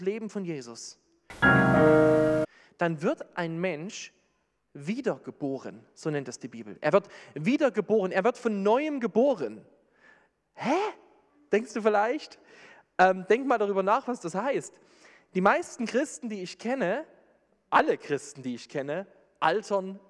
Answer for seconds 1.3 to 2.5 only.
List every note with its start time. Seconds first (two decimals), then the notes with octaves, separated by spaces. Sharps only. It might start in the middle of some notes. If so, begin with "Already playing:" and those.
1.42 C#2 C3 D#3 F#3 F6 G#6
1.74 D#3 A#3 D#4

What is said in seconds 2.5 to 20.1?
dann wird ein Mensch wiedergeboren, so nennt es die Bibel. Er wird wiedergeboren, er wird von neuem geboren. Hä? Denkst du vielleicht? Ähm, denk mal darüber nach, was das heißt. Die meisten Christen, die ich kenne, alle Christen, die ich kenne, altern